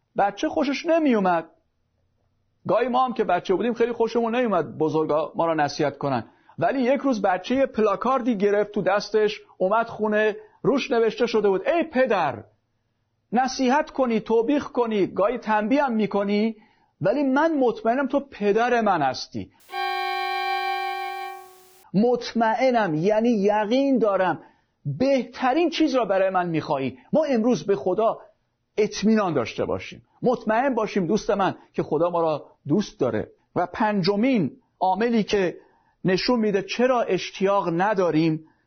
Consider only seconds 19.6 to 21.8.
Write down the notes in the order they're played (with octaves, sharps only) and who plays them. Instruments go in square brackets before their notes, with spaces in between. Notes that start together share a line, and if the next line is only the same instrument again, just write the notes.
[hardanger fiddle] F#4 G5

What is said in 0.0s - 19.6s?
بچه خوشش نمیومد گاهی ما هم که بچه بودیم خیلی خوشمون نمیومد بزرگا ما را نصیحت کنن. ولی یک روز بچه پلاکاردی گرفت تو دستش اومد خونه روش نوشته شده بود ای پدر نصیحت کنی توبیخ کنی گاهی تنبیه هم می‌کنی ولی من مطمئنم تو پدر من هستی.